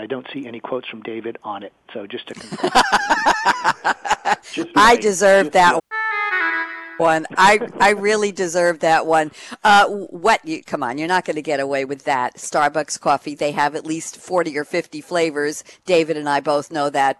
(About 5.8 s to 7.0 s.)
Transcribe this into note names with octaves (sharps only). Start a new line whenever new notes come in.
A4
G#4
F#4
E4
E4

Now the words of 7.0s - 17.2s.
one. I I really deserve that one. Uh, what? You, come on, you're not going to get away with that. Starbucks coffee. They have at least forty or fifty flavors. David and I both know that.